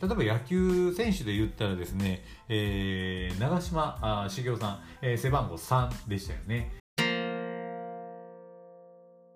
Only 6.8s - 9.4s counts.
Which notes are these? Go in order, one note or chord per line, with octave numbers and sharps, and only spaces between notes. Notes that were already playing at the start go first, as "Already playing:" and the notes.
F3 A#3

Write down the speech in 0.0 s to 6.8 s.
例えば野球選手で言ったらですね、えー、長島あ茂雄さん、えー、背番号3でしたよね。